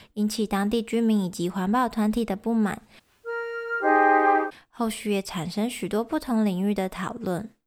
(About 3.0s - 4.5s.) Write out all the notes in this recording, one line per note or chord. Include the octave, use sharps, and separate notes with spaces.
A#4 F6
D#4 G4 G#4 C5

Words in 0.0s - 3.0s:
引起当地居民以及环保团体的不满，